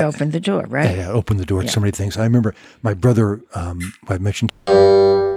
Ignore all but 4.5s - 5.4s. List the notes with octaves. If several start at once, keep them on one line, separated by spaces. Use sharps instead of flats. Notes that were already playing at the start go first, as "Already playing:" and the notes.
G2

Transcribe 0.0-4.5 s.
opened the door, right? It uh, opened the door to so many things. I remember my brother, um, I mentioned